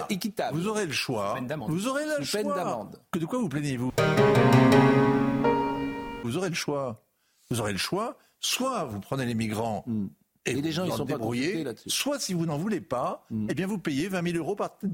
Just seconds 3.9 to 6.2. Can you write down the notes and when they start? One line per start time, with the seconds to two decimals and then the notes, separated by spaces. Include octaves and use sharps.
3.98 D#3 G3
4.17 C#3 G#3
4.35 C3 A#3
4.53 C3 G4
4.72 C#3 G#4
5.44 A#4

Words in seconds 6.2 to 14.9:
Vous aurez le choix. Vous aurez le choix. Soit vous prenez les migrants et, Et les gens, vous ils sont pas là-dessus. Soit si vous n'en voulez pas, eh bien vous payez 20 000 euros par tête